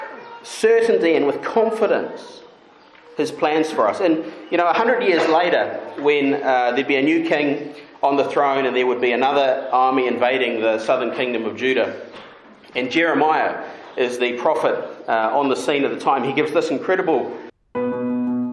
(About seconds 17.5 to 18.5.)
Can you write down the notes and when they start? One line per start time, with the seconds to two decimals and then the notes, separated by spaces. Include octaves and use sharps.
17.75 B2 B4
17.92 B2
18.09 B2
18.27 B2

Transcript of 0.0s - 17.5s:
certainty and with confidence his plans for us. And, you know, a hundred years later, when uh, there'd be a new king on the throne and there would be another army invading the southern kingdom of Judah, and Jeremiah is the prophet uh, on the scene at the time. He gives this incredible